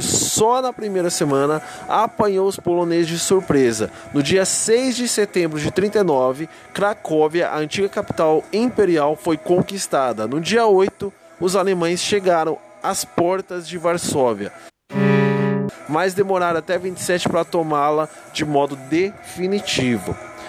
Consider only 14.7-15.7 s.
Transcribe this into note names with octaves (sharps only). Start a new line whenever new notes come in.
C#3 G3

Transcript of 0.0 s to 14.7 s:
só na primeira semana, apanhou os poloneses de surpresa. No dia 6 de setembro de 39, Cracóvia, a antiga capital imperial, foi conquistada. No dia 8, os alemães chegaram às portas de Varsóvia,